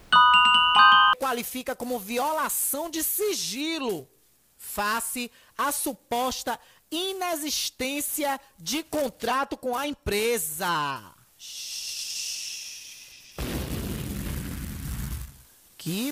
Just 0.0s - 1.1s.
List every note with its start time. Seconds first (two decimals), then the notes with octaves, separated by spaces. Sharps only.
0.12 B5 D#6 F#6 F#7
0.34 F7
0.45 F7
0.54 F#7
0.75 G#5 C6 D#6 G6 F#7
0.92 G7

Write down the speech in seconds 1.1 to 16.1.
qualifica como violação de sigilo face à suposta inexistência de contrato com a empresa. Que